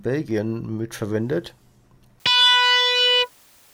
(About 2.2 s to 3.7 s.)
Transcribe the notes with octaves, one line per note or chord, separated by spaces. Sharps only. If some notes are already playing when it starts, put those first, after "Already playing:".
B4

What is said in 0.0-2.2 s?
Belgien mitverwendet,